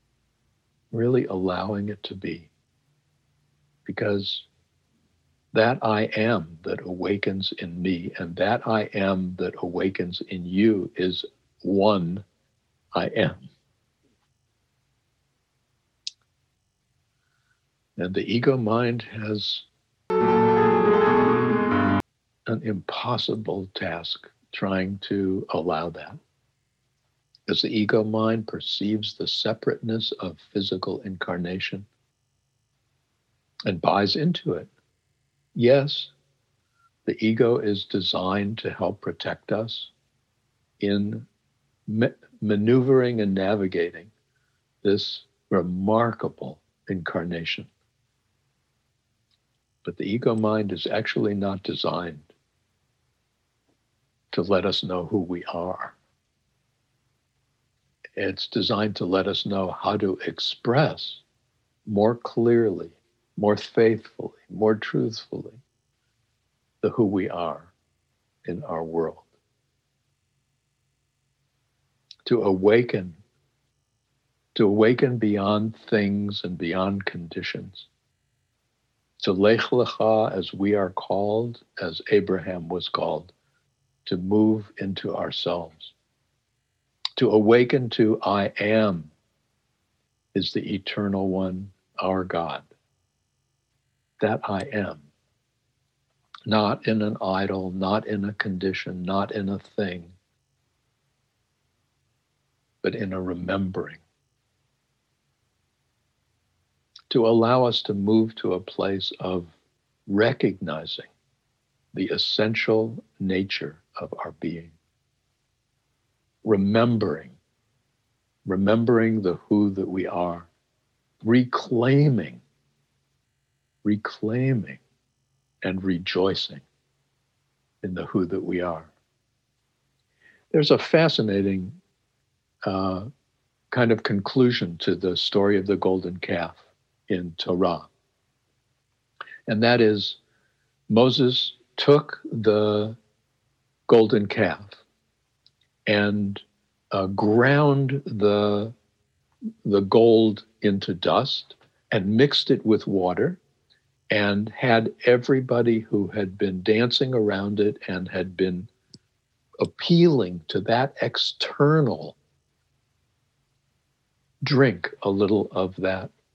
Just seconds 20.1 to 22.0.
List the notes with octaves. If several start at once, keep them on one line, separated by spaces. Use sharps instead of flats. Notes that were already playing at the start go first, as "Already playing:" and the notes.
Already playing: F#3 A4
A#2
A4
A#2
A4
G#4
F#3
G#3 G#4
A4
G#4
B2
B2
G#3
G2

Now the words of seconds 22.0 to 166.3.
an impossible task trying to allow that. as the ego mind perceives the separateness of physical incarnation and buys into it. Yes, the ego is designed to help protect us in ma- maneuvering and navigating this remarkable incarnation. But the ego mind is actually not designed to let us know who we are. It's designed to let us know how to express more clearly, more faithfully, more truthfully the who we are in our world. To awaken, to awaken beyond things and beyond conditions. To lech lecha, as we are called, as Abraham was called, to move into ourselves. To awaken to I am is the eternal one, our God. That I am not in an idol, not in a condition, not in a thing, but in a remembering. To allow us to move to a place of recognizing the essential nature of our being. Remembering, remembering the who that we are, reclaiming, reclaiming and rejoicing in the who that we are. There's a fascinating uh, kind of conclusion to the story of the golden calf in Torah. And that is Moses took the golden calf and uh, ground the, the gold into dust and mixed it with water and had everybody who had been dancing around it and had been appealing to that external drink a little of that